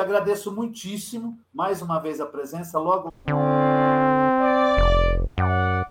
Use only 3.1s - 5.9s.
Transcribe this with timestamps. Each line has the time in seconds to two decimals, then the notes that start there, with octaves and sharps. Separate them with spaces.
3.28 D3 C4 C#4 F4 D5
4.41 D5
4.77 F1
5.38 F#2 D5 F#5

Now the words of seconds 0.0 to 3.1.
agradeço muitíssimo, mais uma vez a presença. Logo,